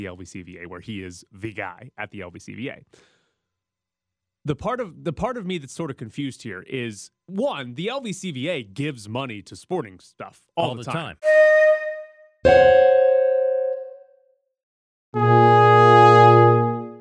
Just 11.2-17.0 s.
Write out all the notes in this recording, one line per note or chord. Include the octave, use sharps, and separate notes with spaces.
D#5
C5 C#5 F5 F#5
A#2 G#4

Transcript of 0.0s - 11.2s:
LVCVA where he is the guy at the LVCVA the part of the part of me that's sort of confused here is one, the LVCVA gives money to sporting stuff all, All the, time, time,